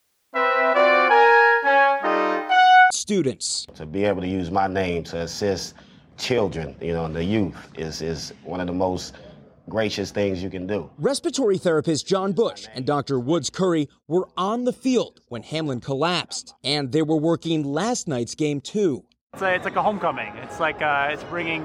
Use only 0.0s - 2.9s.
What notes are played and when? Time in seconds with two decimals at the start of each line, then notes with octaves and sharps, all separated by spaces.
0.35 C4 B4 E5
0.74 C4 F4 F#4 C5 D5
1.10 A#4 G#5
1.64 C#4 G#5
2.03 G3 D#4 F4 G4 A4 D#5
2.50 F#5